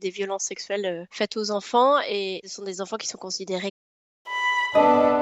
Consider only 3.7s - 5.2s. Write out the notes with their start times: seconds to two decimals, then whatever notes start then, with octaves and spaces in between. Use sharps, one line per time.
4.28 B5
4.75 B3 D4 A4 D#5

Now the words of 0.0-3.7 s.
des violences sexuelles euh, faites aux enfants et ce sont des enfants qui sont considérés